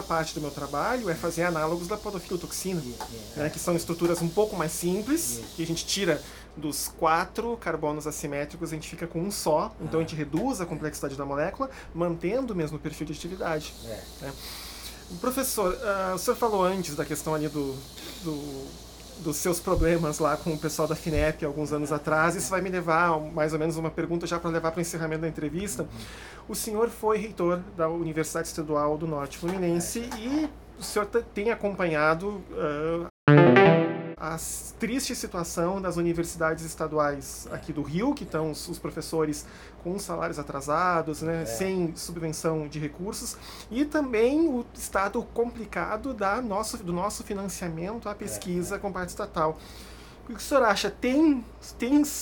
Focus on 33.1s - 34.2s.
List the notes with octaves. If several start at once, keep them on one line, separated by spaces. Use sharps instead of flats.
D3
F3
B2
G3
E3